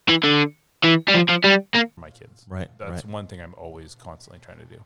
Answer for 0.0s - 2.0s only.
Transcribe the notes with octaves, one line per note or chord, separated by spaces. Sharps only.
E3
D3
E3
G3
F3
F3
G3
A#3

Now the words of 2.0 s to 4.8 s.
my kids. Right, That's right. one thing I'm always constantly trying to do.